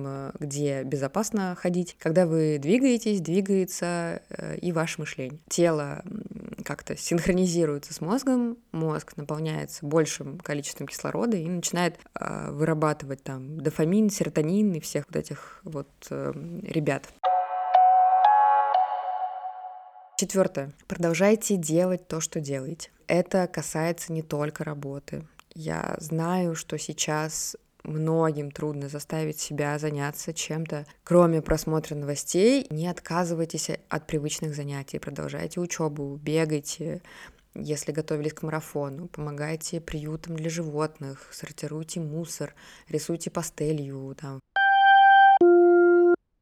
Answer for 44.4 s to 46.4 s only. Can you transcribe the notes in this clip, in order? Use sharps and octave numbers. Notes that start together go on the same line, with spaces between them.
G5
F4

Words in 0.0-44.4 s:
э, где безопасно ходить. Когда вы двигаетесь, двигается э, и ваше мышление. Тело как-то синхронизируется с мозгом, мозг наполняется большим количеством кислорода и начинает э, вырабатывать там дофамин, серотонин и всех вот этих вот ребят. Четвертое. Продолжайте делать то, что делаете. Это касается не только работы. Я знаю, что сейчас многим трудно заставить себя заняться чем-то, кроме просмотра новостей. Не отказывайтесь от привычных занятий, продолжайте учебу, бегайте, если готовились к марафону, помогайте приютам для животных, сортируйте мусор, рисуйте пастелью, там,